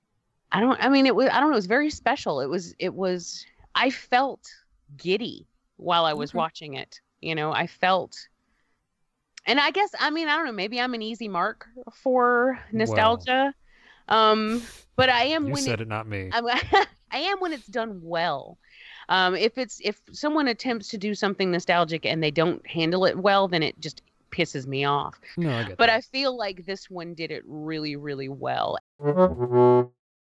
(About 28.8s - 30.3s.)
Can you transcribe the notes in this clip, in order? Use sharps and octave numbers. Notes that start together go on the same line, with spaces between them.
D3
F#3
E2
B2
B2